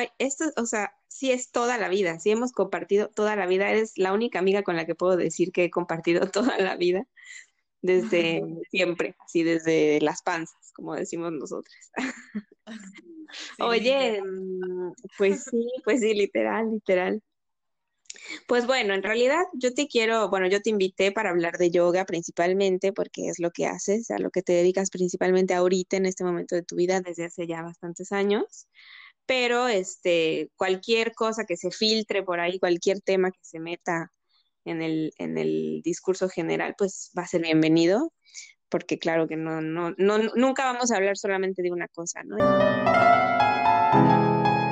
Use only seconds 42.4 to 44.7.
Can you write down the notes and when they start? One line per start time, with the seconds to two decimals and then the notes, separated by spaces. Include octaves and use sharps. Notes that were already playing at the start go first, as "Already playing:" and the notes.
Already playing: C2 B2 G3 D5
42.60 D#5
42.86 E5
42.94 F5
43.02 E5
43.13 F#5
43.40 G#5
43.65 A5
43.92 C3 E3 G#3 A5
44.09 G#5
44.45 G#5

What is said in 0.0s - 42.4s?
esto, o sea, sí es toda la vida, sí hemos compartido toda la vida. Eres la única amiga con la que puedo decir que he compartido toda la vida, desde siempre, así desde las panzas, como decimos nosotras. Sí. Oye, mm, pues sí, pues sí, literal, literal. Pues bueno, en realidad yo te quiero, bueno, yo te invité para hablar de yoga principalmente porque es lo que haces, a lo que te dedicas principalmente ahorita en este momento de tu vida desde hace ya bastantes años, pero este, cualquier cosa que se filtre por ahí, cualquier tema que se meta en el, en el discurso general, pues va a ser bienvenido, porque claro que no, no, no, nunca vamos a hablar solamente de una cosa, ¿no?